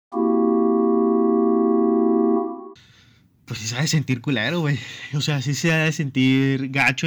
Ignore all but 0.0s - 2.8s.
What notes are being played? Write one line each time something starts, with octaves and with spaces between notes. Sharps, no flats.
A#3 C4 E4 F#4 G4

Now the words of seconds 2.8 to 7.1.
Pues sí se ha de sentir culero, güey. O sea, sí se ha de sentir gacho.